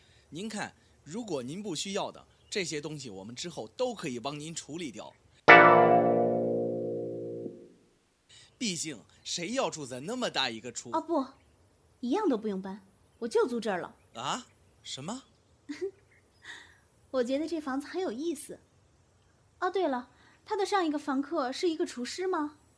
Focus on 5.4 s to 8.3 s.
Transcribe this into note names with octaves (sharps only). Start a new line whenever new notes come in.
A#1 E3 A#3 D5 E5 F#5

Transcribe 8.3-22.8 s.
毕竟谁要住在那么大一个厨？啊不，一样都不用搬，我就租这儿了。啊？什么？我觉得这房子很有意思。哦，对了，他的上一个房客是一个厨师吗？